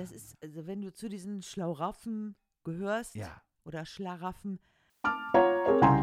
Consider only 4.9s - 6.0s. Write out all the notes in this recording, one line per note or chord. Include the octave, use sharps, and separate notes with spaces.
A5 D6 F6
F4 C#5 F#5 A#5
C4 G#4 A#4 C#5
C2 C#3 G5 G#5 A#5 C6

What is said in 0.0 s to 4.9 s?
Das ist, also wenn du zu diesen Schlauraffen gehörst ja, oder Schlaraffen,